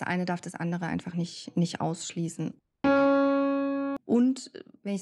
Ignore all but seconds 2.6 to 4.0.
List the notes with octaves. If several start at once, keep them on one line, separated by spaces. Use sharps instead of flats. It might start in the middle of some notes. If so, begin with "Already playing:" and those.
C#4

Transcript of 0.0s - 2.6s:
eine darf das andere einfach nicht, nicht ausschließen.